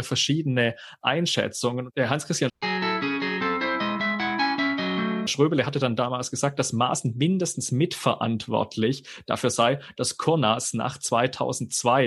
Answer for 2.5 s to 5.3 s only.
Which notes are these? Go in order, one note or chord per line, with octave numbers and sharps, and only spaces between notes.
F#3 G#4
E4 A4
C#4 G#4
F#3 G#4
C4 A4
E4 C5
G#3 D#5
G#3 E5
E4 F#5
C#4 G#5
C#4 E5
F#3 D#5
A3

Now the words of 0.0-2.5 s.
verschiedene Einschätzungen. Der Hans-Christian